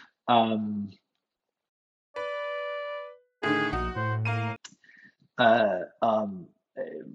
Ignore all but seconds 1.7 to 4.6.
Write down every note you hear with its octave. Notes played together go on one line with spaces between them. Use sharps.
B4 D5
A2 D3 D#3 G#4
A#1 D#4 F#4
A2 C5
A#3 F5 A#5 D#7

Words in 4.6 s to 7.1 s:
uh, um,